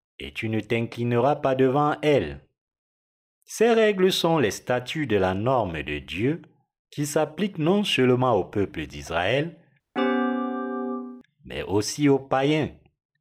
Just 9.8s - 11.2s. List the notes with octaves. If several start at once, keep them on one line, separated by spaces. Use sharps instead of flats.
B3 C#4 G4 C5 D6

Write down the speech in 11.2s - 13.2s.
mais aussi aux païens.